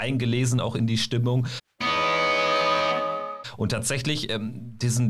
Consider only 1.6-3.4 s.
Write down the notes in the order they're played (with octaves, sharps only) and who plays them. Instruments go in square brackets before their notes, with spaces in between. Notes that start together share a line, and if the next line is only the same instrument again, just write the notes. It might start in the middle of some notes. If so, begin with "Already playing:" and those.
[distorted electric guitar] E3 B3 [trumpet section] G#3 D#4 C#5 [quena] D#6